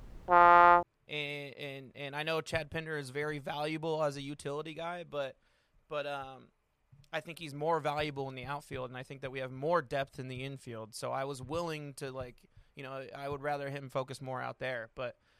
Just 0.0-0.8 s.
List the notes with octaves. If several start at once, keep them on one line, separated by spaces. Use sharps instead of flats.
F3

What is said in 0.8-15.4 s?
and and and I know Chad Pinder is very valuable as a utility guy, but but um I think he's more valuable in the outfield and I think that we have more depth in the infield. So I was willing to like, you know, I would rather him focus more out there, but